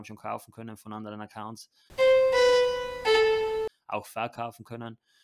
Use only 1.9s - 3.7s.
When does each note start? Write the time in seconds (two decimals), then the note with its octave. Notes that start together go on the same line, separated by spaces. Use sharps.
1.98 C5
2.34 B4
3.05 A4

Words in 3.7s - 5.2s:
auch verkaufen können.